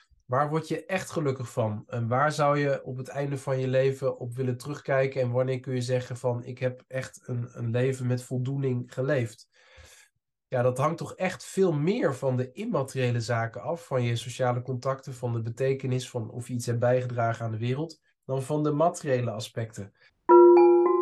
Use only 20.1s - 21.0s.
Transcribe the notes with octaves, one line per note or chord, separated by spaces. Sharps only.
F4 B4
F4 B4 G#5
F#4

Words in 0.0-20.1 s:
Waar word je echt gelukkig van? En waar zou je op het einde van je leven op willen terugkijken? En wanneer kun je zeggen van ik heb echt een, een leven met voldoening geleefd? Ja, dat hangt toch echt veel meer van de immateriële zaken af. Van je sociale contacten, van de betekenis, van of je iets hebt bijgedragen aan de wereld dan van de materiële aspecten.